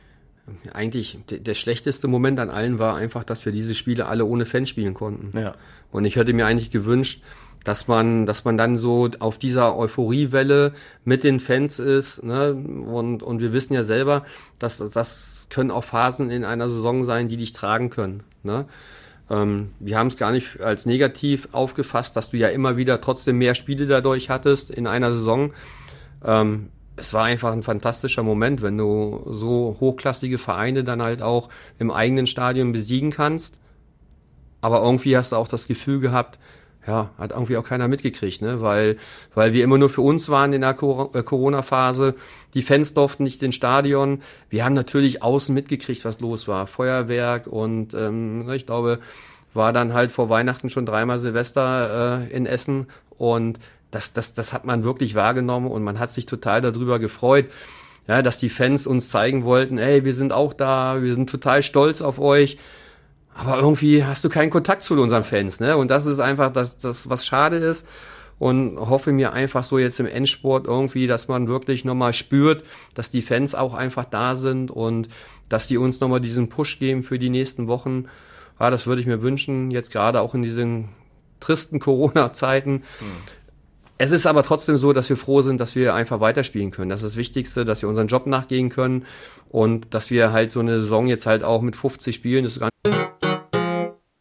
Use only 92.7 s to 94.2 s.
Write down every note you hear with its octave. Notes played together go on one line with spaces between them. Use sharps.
G#3
D#3 F#3
D#3 F#3
F3 G#3